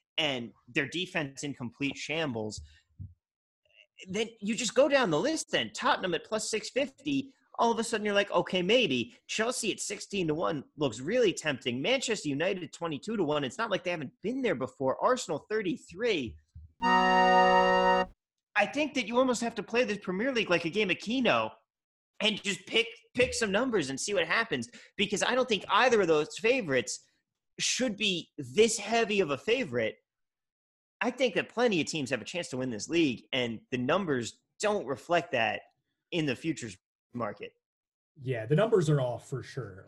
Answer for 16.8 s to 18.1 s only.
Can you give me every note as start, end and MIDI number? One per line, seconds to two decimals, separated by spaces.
16.83 18.02 54
16.83 18.02 59
16.83 18.02 82